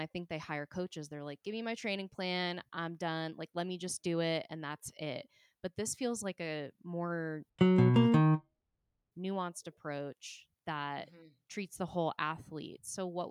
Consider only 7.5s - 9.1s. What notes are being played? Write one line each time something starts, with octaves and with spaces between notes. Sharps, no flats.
F#3
B2
A#3
D#3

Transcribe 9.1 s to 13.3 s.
nuanced approach that Mhm. treats the whole athlete. So, what